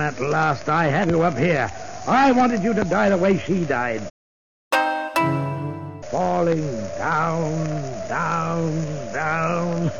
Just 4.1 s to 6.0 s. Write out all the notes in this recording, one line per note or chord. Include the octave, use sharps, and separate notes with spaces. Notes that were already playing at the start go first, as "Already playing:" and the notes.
C4 D#4 C5
G2 C#3 E3 E4
D3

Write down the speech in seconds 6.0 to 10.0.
falling down, down, down.